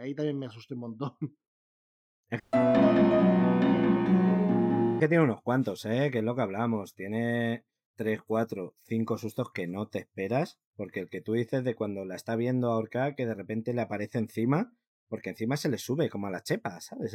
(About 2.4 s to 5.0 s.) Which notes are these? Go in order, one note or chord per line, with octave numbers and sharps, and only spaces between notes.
B2 E5
C#2
D#5
C#2
D#5
F#3
B2
C#2
C#2
F#3
G#3
A#2
A#2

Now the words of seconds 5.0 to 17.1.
que tiene unos cuantos, ¿eh? Que es lo que hablamos. Tiene tres, cuatro, cinco sustos que no te esperas, porque el que tú dices de cuando la está viendo ahorcar, que de repente le aparece encima, porque encima se le sube como a la chepa, ¿sabes?